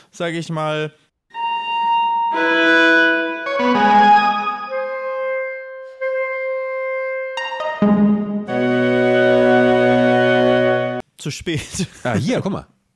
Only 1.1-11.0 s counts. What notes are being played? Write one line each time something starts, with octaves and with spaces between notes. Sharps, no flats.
A#5
E4 B4
C#5
B3
G#3
G#5
D#6
C5
C5
A#5
D#5
G#3
B2 B3 F#4 C#5 D#5 F#5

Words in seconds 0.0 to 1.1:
sage ich mal,